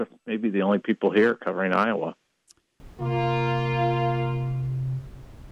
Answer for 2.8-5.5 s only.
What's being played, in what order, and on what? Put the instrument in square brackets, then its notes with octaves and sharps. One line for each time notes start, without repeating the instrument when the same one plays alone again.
[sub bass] C3 [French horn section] A#3 F4